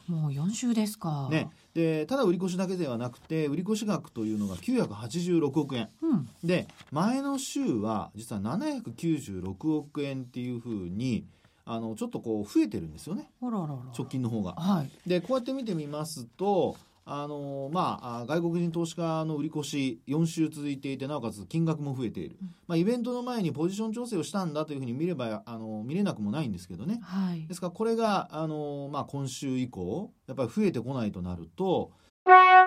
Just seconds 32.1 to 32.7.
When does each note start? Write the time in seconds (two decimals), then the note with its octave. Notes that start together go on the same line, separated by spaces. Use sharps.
32.26 F#4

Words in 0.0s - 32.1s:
もう4週ですか。ね。で、ただ売り越しだけではなくて、売り越し額というのが986億円。うん、で、前の週は実は796億円っていうふうに、あのちょっとこう増えてるんですよねあららら直近の方が。はい、でこうやって見てみますと あのまあ、外国人投資家の売り越し、4週続いていて、なおかつ金額も増えている、うん、まあ、イベントの前にポジション調整をしたんだというふうに見れば、あの見れなくもないんですけどね、はい、ですからこれがあの、まあ、今週以降、やっぱり増えてこないとなると、